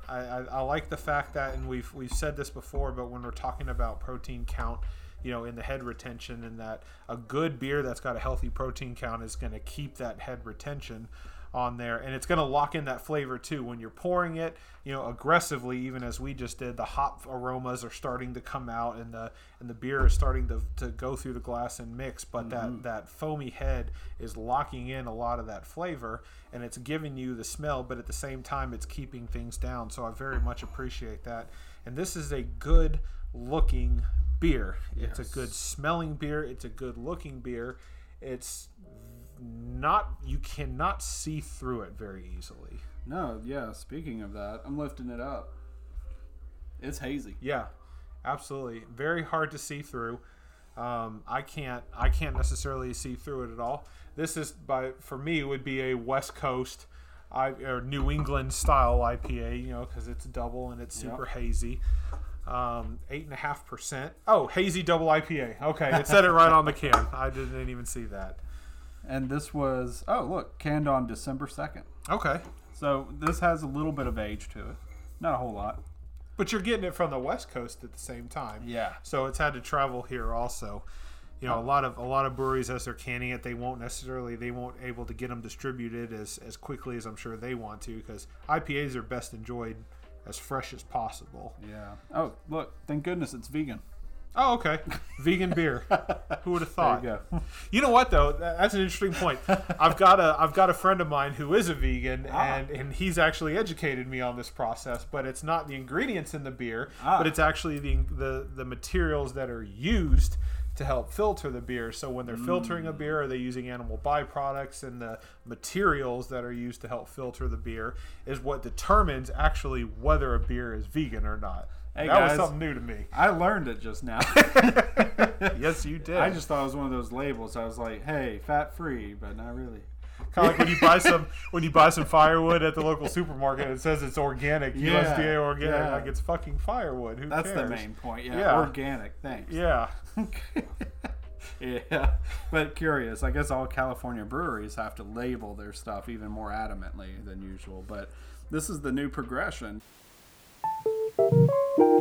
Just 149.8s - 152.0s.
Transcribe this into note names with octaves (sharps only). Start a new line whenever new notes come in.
A5
A4
G4 A#4 E5
B2 D3 F3 A#4
C#5 C6
D#4 F4 A#4 G5